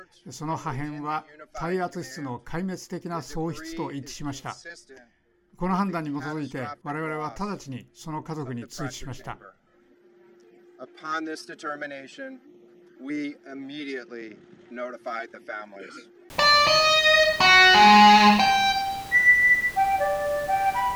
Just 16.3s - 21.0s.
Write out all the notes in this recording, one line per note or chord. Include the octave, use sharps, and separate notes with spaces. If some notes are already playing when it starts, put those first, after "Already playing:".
D5
D#5
F#4
G#3
G5
B6
G5
D5
G5
B5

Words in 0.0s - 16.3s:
その破片は耐圧室の壊滅的な喪失と一致しました。この判断に基づいて我々は直ちにその家族に通知しました Upon this determination, we immediately notified the families.